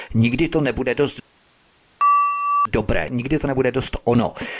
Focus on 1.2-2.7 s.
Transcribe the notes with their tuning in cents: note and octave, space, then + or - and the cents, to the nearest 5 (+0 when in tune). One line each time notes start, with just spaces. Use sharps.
D6 -30